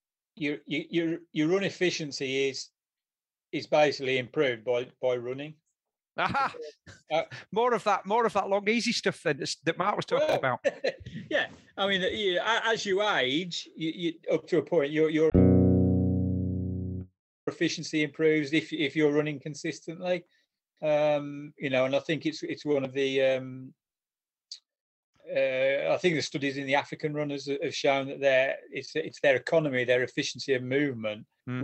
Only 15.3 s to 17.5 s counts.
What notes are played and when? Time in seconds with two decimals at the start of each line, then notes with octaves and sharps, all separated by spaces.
15.34 F#2 B2